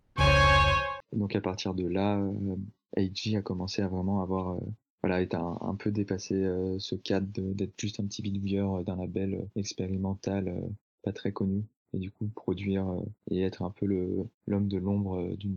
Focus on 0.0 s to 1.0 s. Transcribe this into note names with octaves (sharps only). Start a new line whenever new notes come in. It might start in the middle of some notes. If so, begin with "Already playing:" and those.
F1 C#2 C5 C#5 G#5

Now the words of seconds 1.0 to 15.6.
Donc à partir de là AG a commencé à vraiment avoir voilà, est un, un peu dépassé ce cadre d'être juste un petit bidouilleur d'un label expérimental pas très connu et du coup produire euh, et être un peu le l'homme de l'ombre euh, d'une